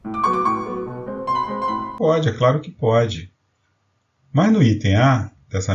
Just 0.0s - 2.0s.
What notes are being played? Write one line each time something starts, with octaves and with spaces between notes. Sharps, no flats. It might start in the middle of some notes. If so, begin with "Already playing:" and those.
A2
D6
F#3 B3 C#6
D6
A2 C#6
F#3 B3
B2
G#3 C4
B2 C6
B5
C6
G#3 C4
C6
A2 B5